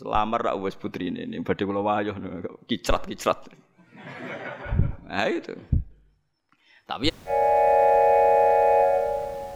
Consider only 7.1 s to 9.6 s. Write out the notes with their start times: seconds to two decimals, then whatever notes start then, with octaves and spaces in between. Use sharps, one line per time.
7.27 A#4 C#5 D5 E5 F#5 G#5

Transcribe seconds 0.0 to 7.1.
lamar rak wes putri ini ini badhe kula wayah kicrat kicrat. Nah itu. Tapi